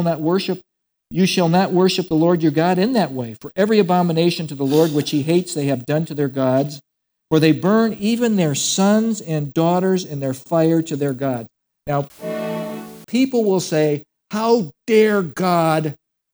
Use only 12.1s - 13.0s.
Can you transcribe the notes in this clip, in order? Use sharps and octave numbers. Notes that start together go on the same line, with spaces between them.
E3 A3 D4 F#4 D#5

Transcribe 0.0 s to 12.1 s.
not worship you shall not worship the Lord your God in that way. For every abomination to the Lord which he hates, they have done to their gods, for they burn even their sons and daughters in their fire to their God. Now,